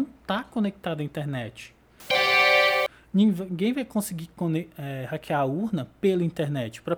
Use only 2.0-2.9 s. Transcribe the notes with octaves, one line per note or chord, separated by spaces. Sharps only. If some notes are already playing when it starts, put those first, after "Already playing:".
G4 C5 D5 F#5 G5